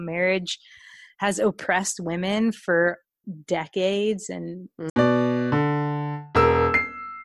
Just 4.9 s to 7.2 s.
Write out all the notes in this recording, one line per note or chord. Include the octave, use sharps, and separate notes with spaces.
B2 D5
D3
E1 A#4 E6
C7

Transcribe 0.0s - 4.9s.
marriage has oppressed women for decades and mm.